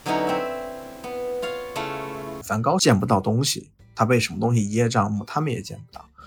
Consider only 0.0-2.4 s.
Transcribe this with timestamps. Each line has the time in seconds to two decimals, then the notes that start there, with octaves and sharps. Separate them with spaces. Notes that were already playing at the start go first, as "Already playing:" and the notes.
0.06 D3 F#3 B3 C#4 D#4 E4
0.27 C4 E5
1.04 B3
1.42 F4 C#5 F5
1.76 C#3 A3 E4 F4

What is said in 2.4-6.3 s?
梵高见不到东西，他被什么东西一叶障目，他们也见不到。